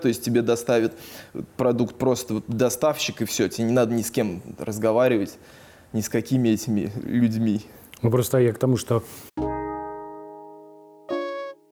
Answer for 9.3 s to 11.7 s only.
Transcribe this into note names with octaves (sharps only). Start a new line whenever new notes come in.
C2 C3 D#4 G#4 G#5
D4 F4 C#5 D#5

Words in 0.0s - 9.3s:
то есть тебе доставит продукт просто доставщик и все. Тебе не надо ни с кем разговаривать, ни с какими этими людьми. Ну, просто я к тому, что,